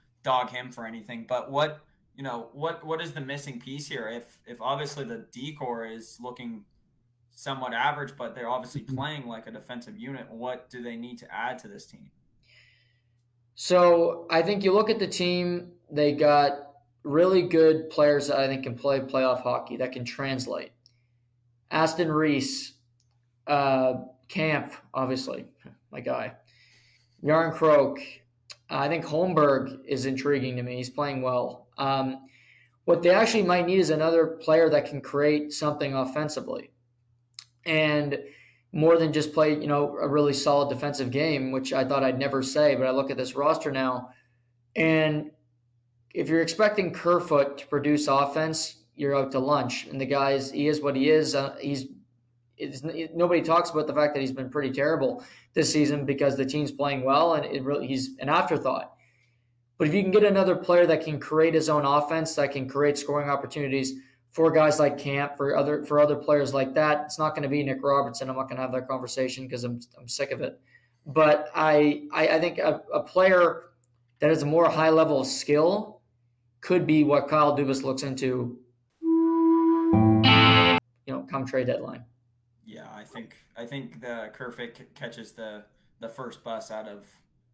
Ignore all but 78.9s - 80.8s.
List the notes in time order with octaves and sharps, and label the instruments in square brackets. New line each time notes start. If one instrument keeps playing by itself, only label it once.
[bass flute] E4
[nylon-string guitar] A2 G5
[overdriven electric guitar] C4 A4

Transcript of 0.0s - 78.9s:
dog him for anything. But what you know what what is the missing piece here? If if obviously the decor is looking somewhat average, but they're obviously Mm-hmm. playing like a defensive unit, what do they need to add to this team? So I think you look at the team, they got really good players that I think can play playoff hockey that can translate. Aston Reese, uh, Kampf, obviously, my guy. Jarnkrok. I think Holmberg is intriguing to me. He's playing well. Um, what they actually might need is another player that can create something offensively. And more than just play, you know, a really solid defensive game, which I thought I'd never say, but I look at this roster now, and if you're expecting Kerfoot to produce offense, you're out to lunch. And the guy's he is what he is. Uh, he's nobody talks about the fact that he's been pretty terrible this season because the team's playing well, and really, he's an afterthought. But if you can get another player that can create his own offense, that can create scoring opportunities for guys like Kampf, for other for other players like that, it's not going to be Nick Robertson. I'm not going to have that conversation because I'm I'm sick of it. But I I, I think a, a player that has a more high level of skill could be what Kyle Dubas looks into,